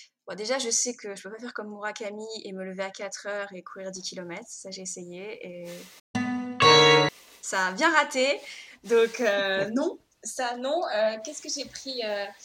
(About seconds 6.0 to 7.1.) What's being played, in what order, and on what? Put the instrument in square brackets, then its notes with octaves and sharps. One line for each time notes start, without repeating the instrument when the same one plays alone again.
[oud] B3
[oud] D3 [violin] D#4 B6 [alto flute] A#4 [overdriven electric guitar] C#5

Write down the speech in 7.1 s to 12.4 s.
ça a bien raté. Donc, euh, non, ça, non. Euh, qu'est-ce que j'ai pris